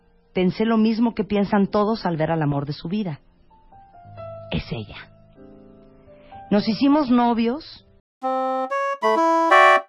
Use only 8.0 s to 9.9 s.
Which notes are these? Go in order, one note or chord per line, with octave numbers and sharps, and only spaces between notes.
C4
C#5
A3 B5
E4
F#4 D5 E5 G5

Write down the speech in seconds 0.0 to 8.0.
pensé lo mismo que piensan todos al ver al amor de su vida. Es ella. Nos hicimos novios